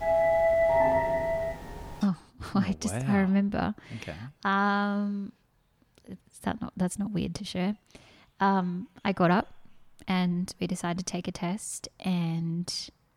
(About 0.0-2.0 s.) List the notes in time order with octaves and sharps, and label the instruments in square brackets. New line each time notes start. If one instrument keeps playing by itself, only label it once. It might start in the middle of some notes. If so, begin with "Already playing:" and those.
Already playing: [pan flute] E5 [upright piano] G#5
[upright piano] A#5
A5
A#5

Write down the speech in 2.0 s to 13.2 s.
oh, I just I remember. Okay. Um, is that not that's not weird to share. Um, I got up and we decided to take a test, and